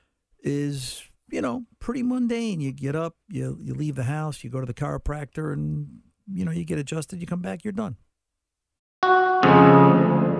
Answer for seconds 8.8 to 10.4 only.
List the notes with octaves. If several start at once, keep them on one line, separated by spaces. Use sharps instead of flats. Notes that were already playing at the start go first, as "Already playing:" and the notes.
F#4
F2 C#3 G#3
D2